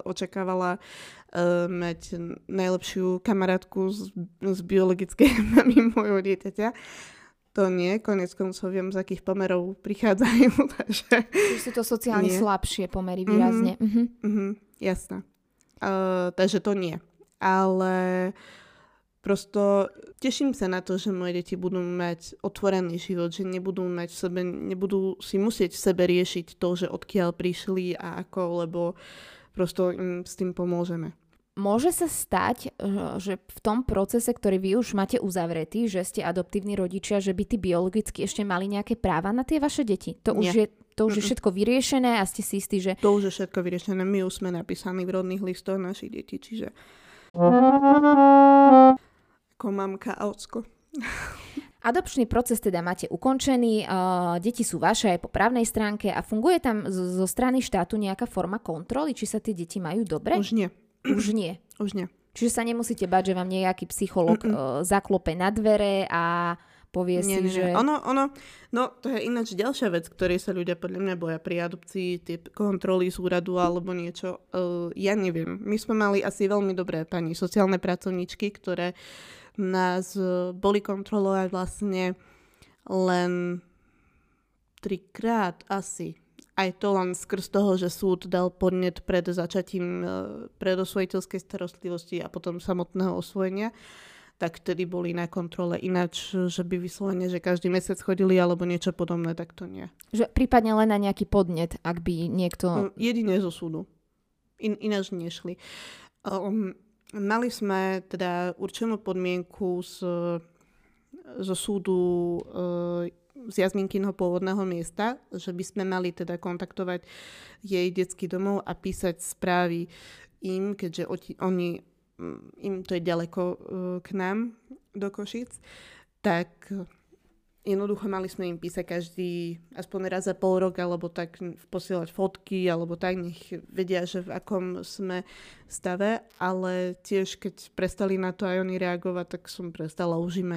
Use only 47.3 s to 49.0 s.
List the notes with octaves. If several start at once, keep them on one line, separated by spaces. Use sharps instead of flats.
F3
B3
C4
C#4
C#4
D4
D4
C#4
C4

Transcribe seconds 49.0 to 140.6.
ako mamka a ocko. Adopčný proces teda máte ukončený, uh, deti sú vaše aj po právnej stránke a funguje tam zo, zo strany štátu nejaká forma kontroly, či sa tie deti majú dobre? Už nie. Už nie. Už nie. Čiže sa nemusíte bať, že vám nejaký psycholog uh, zaklope na dvere a povie nie, si, nie, že... Ono, ono, no to je ináč ďalšia vec, ktorej sa ľudia podľa mňa boja pri adopcii, tie kontroly z úradu alebo niečo. Uh, ja neviem. My sme mali asi veľmi dobré pani sociálne pracovníčky, ktoré nás boli kontrolovať vlastne len trikrát asi aj to len skrz toho, že súd dal podnet pred začatím e, predosvojiteľskej starostlivosti a potom samotného osvojenia, tak vtedy boli na kontrole ináč, že by vyslovene, že každý mesiac chodili alebo niečo podobné, tak to nie. Že prípadne len na nejaký podnet, ak by niekto... No, jedine zo súdu. In, ináč nešli. Um, mali sme teda určenú podmienku z, zo súdu uh, z Jazminkinho pôvodného miesta, že by sme mali teda kontaktovať jej detský domov a písať správy im, keďže oni, mm, im to je ďaleko e, k nám do Košic, tak jednoducho mali sme im písať každý aspoň raz za pol rok, alebo tak posielať fotky, alebo tak, nech vedia, že v akom sme stave, ale tiež keď prestali na to aj oni reagovať, tak som prestala už im